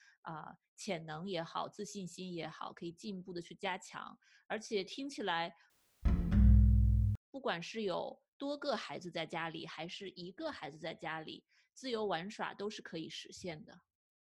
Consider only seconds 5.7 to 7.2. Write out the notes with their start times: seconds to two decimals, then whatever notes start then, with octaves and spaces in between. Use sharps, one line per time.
6.05 D2 F3
6.31 B1 G#2